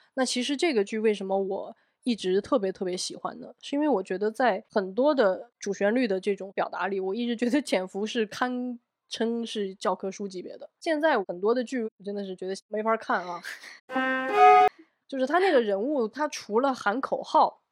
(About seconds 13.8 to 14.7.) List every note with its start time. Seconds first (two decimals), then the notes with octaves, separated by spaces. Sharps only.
13.91 C4
14.31 G#4 F#5